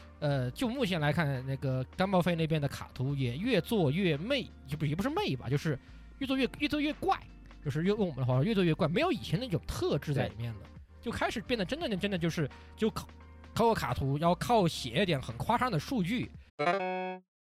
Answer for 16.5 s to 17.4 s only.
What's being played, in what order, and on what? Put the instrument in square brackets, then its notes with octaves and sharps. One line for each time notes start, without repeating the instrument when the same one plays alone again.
[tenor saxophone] D3
F3
G3
F#3